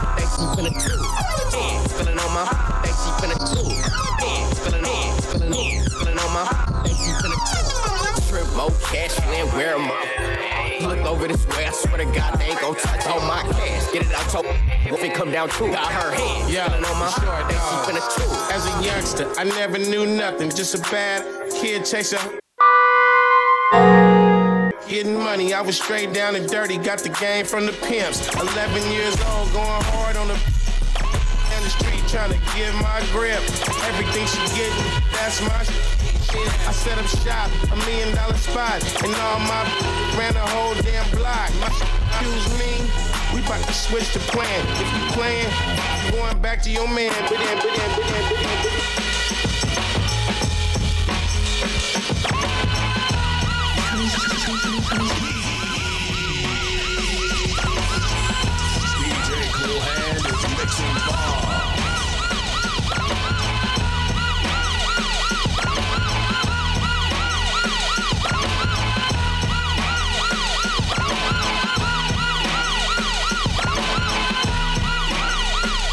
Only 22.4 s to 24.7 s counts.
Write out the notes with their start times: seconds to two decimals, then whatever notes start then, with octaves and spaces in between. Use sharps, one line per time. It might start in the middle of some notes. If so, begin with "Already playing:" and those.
22.61 B4 C6 D6
23.72 B1 A#3 F#4 G#4 A#5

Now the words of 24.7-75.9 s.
getting money. I was straight down and dirty, got the game from the pimps. 11 years old, going hard on the in the street trying to get my grip. Everything she getting, that's my shit. I set up shop, a million dollar spot, and all my ran a whole damn block. My excuse me, we about to switch the plan. If you playing, going back to your man. But then, but then, but then, but then, but then. DJ Koolhand is mixing bomb.